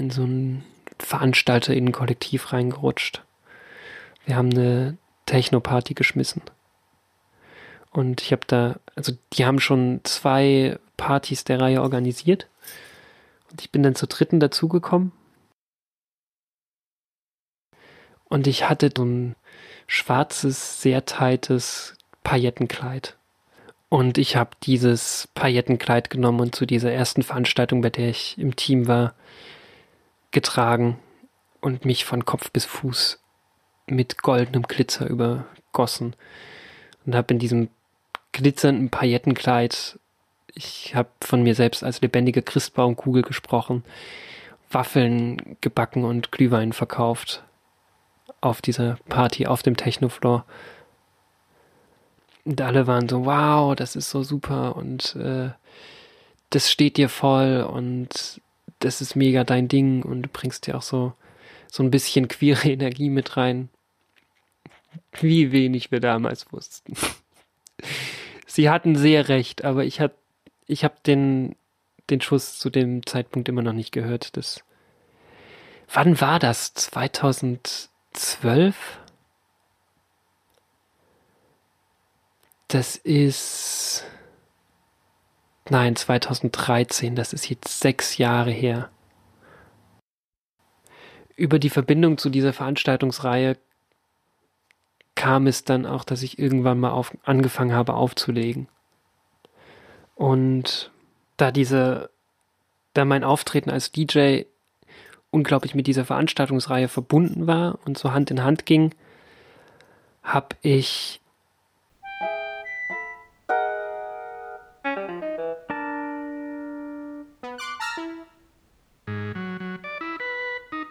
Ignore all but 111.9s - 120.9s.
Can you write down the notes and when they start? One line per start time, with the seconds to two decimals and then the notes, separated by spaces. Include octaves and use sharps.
112.02 G5
112.21 G#4 E5 G#5
112.64 B6
112.90 A4 F5 B5
113.49 G#4 A#4 D#5 F#5
114.85 C#4
114.96 G3
115.08 F3
115.21 D#4
115.38 E3
115.70 D4 A#4 A5
117.43 B3
117.58 C6 D6 F#6
117.80 A5 A#5 E6 F6 A#6
117.97 E4
119.07 G#2
119.35 F#3
119.60 F#3
119.84 D5
120.01 E4
120.20 B4
120.72 D#4